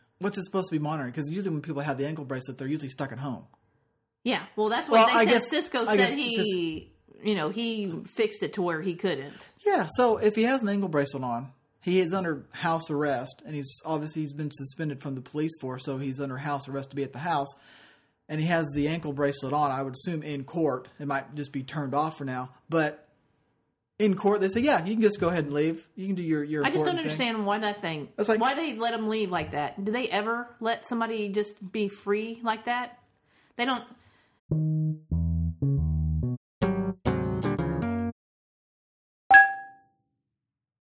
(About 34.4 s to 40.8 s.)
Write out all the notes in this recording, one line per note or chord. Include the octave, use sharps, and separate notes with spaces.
D#3
E2
C#3
D#2
B2
G#1 F#3 G3
D2 G#2 C3 F#3
D#1 A#2 D3 G3
D2 C#3 E3 F3
F#2 A#3
G5 G#6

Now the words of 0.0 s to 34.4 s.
what's it supposed to be monitoring? Because usually when people have the ankle bracelet, they're usually stuck at home. Yeah, well, that's what Well, they I said. guess- Cisco I said he, you know, he fixed it to where he couldn't. Yeah, so if he has an ankle bracelet on, he is under house arrest, and he's obviously he's been suspended from the police force, so he's under house arrest to be at the house. And he has the ankle bracelet on. I would assume in court, it might just be turned off for now. But in court, they say, yeah, you can just go ahead and leave. You can do your your. I just don't important thing." understand why that thing. It's like- why they let him leave like that? Do they ever let somebody just be free like that? They don't.